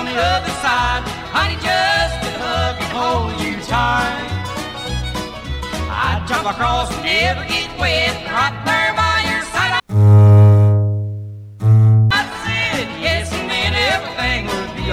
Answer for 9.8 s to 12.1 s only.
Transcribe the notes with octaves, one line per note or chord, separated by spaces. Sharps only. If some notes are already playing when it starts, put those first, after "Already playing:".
G#2
A2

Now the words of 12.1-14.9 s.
I'd sit. Yes, and then everything would be